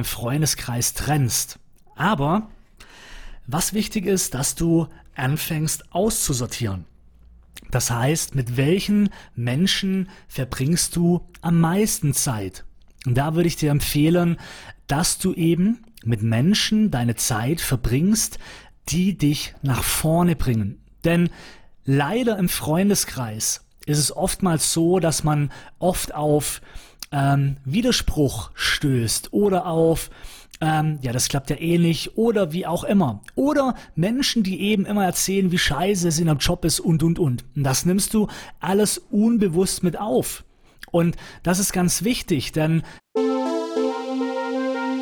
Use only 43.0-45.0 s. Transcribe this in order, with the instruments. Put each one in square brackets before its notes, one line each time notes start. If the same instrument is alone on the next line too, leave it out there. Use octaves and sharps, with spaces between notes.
[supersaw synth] C4 [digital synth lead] A4
[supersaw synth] E4
[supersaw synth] C4 [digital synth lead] A4
[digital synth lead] A#4
A#4
A#4
C5
A#4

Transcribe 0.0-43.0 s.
Freundeskreis trennst. Aber was wichtig ist, dass du anfängst auszusortieren. Das heißt, mit welchen Menschen verbringst du am meisten Zeit? Und da würde ich dir empfehlen, dass du eben mit Menschen deine Zeit verbringst, die dich nach vorne bringen. Denn leider im Freundeskreis ist es oftmals so, dass man oft auf ähm, Widerspruch stößt oder auf ähm, ja, das klappt ja eh nicht oder wie auch immer. Oder Menschen, die eben immer erzählen, wie scheiße es in einem Job ist und und und. Und das nimmst du alles unbewusst mit auf. Und das ist ganz wichtig, denn